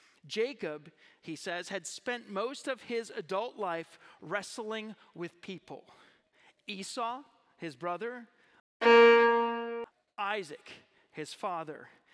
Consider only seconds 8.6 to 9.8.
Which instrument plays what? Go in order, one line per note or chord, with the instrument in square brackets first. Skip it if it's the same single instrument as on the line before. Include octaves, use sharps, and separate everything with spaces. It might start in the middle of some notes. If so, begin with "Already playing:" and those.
[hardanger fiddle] A#3